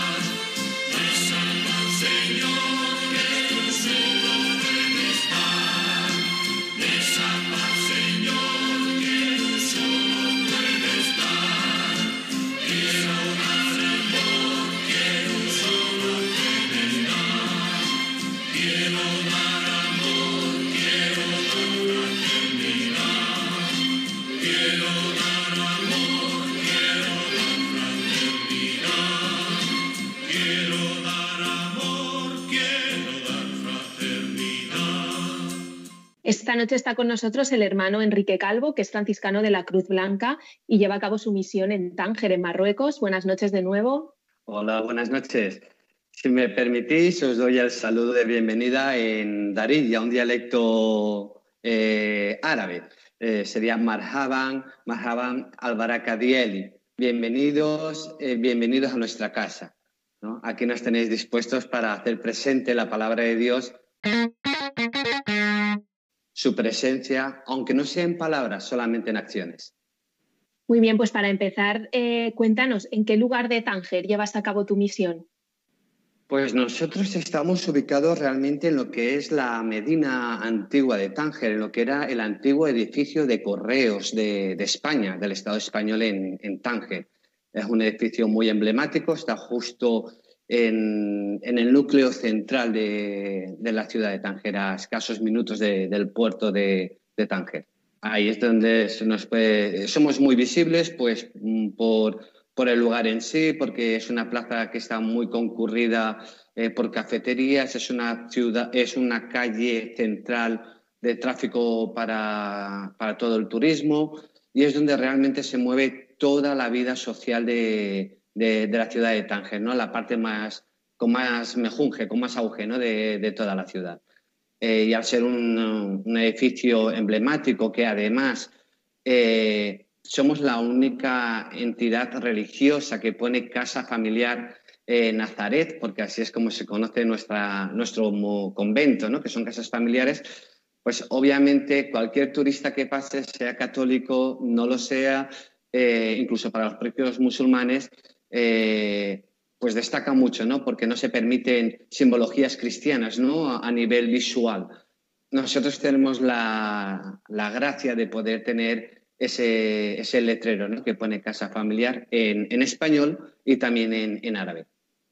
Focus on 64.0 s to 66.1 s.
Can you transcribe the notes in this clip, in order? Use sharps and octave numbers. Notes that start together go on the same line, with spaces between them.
G#3
A#3
C#4
D#4
C#4
A#3
C#4
A#3
C#4
G#3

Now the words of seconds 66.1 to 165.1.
su presencia, aunque no sea en palabras, solamente en acciones. Muy bien, pues para empezar, eh, cuéntanos, ¿en qué lugar de Tánger llevas a cabo tu misión? Pues nosotros estamos ubicados realmente en lo que es la Medina antigua de Tánger, en lo que era el antiguo edificio de correos de, de España, del Estado español en, en, Tánger. Es un edificio muy emblemático, está justo en, en el núcleo central de, de, la ciudad de Tánger, a escasos minutos de, del puerto de, de, Tánger. Ahí es donde nos puede, somos muy visibles pues, por por el lugar en sí, porque es una plaza que está muy concurrida eh, por cafeterías, es una ciudad, es una calle central de tráfico para, para, todo el turismo y es donde realmente se mueve toda la vida social de, de, la ciudad de Tánger, ¿no? La parte más con más mejunje, con más auge de, de toda la ciudad. Eh, y al ser un, edificio emblemático que además eh, somos la única entidad religiosa que pone casa familiar Nazaret, porque así es como se conoce nuestra, nuestro convento, ¿no? que son casas familiares, pues obviamente cualquier turista que pase, sea católico, no lo sea, eh, incluso para los propios musulmanes, eh, pues destaca mucho, ¿no? Porque no se permiten simbologías cristianas, ¿no? A, nivel visual. Nosotros tenemos la, gracia de poder tener ese, ese letrero, ¿no? Que pone casa familiar en, español y también en, árabe.